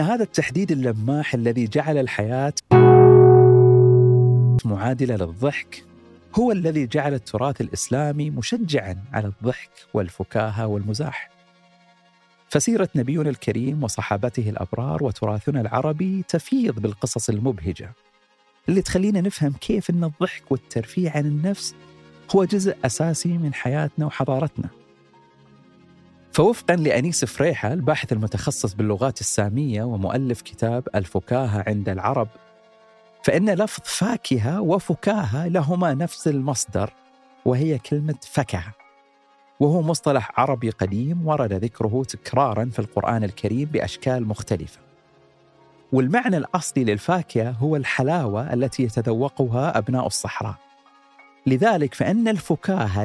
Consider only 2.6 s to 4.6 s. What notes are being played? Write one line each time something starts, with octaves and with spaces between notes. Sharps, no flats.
B2 G#3 F#4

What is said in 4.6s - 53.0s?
معادلة للضحك هو الذي جعل التراث الإسلامي مشجعا على الضحك والفكاهة والمزاح. فسيرة نبينا الكريم وصحابته الأبرار وتراثنا العربي تفيض بالقصص المبهجة. اللي تخلينا نفهم كيف أن الضحك والترفيه عن النفس هو جزء أساسي من حياتنا وحضارتنا. فوفقا لأنيس فريحة الباحث المتخصص باللغات السامية ومؤلف كتاب الفكاهة عند العرب فإن لفظ فاكهة وفكاهة لهما نفس المصدر وهي كلمة فكهة. وهو مصطلح عربي قديم ورد ذكره تكرارا في القرآن الكريم بأشكال مختلفة. والمعنى الأصلي للفاكهة هو الحلاوة التي يتذوقها أبناء الصحراء. لذلك فإن الفكاهة